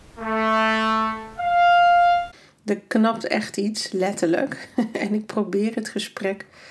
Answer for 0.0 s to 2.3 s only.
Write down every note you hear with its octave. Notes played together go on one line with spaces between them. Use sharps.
A3
F5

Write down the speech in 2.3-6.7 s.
Er knapt echt iets, letterlijk. en ik probeer het gesprek